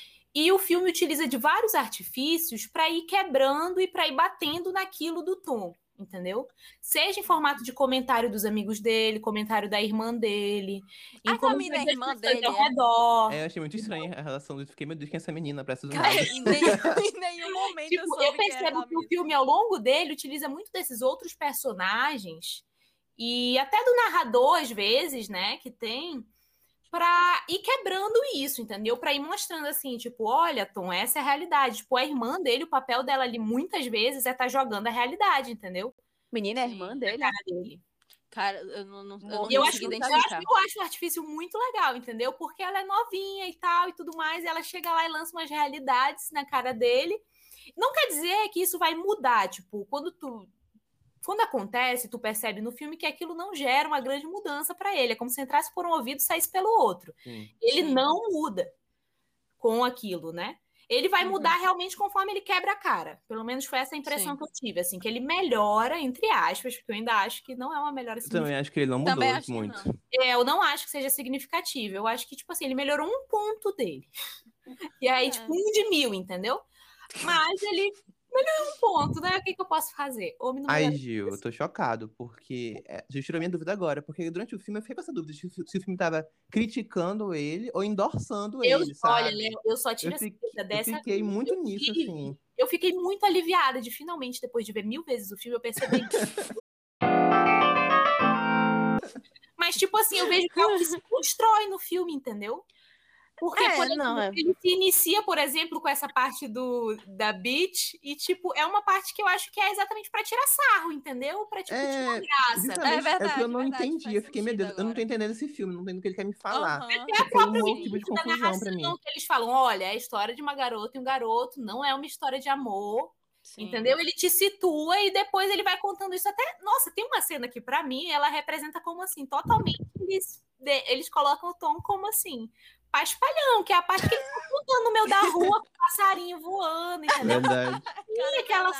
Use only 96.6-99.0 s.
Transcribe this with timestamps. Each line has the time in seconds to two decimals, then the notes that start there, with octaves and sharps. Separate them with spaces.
97.02 F3 G#3 B3 D4 F4
97.31 G4 A4
97.46 G4 A4
97.61 C5 D5
97.75 C5 D5
97.90 C#5 D#5
98.05 D5 E5
98.19 E3 A3 C4 C5 D5
98.34 A#4 C5